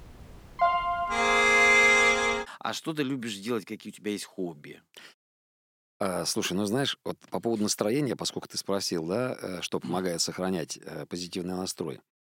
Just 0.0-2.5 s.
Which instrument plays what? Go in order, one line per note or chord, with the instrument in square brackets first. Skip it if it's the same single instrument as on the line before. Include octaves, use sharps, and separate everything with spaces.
[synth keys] F5 C6
[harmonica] A#3 C4 G#4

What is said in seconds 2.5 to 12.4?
А что ты любишь делать, какие у тебя есть хобби? А, слушай, ну знаешь, вот по поводу настроения, поскольку ты спросил, да, э, что помогает сохранять э, позитивный настрой.